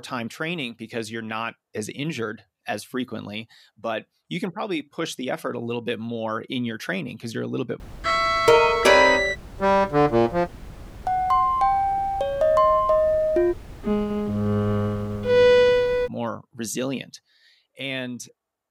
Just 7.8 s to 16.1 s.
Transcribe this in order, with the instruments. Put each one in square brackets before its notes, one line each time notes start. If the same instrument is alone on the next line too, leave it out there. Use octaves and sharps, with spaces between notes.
[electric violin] E5 C#6
[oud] A#4 [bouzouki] D#5
[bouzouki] C4 D#4 B4 [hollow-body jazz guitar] G4 C#5 D5 [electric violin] B6
[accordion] G3
D3
A#2
F3
[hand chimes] F#5
C6
G5
C#5
D#5
C6
D#5
F4
[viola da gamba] G#3
G#2
B4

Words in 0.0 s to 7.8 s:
time training because you're not as injured as frequently, but you can probably push the effort a little bit more in your training because you're a little bit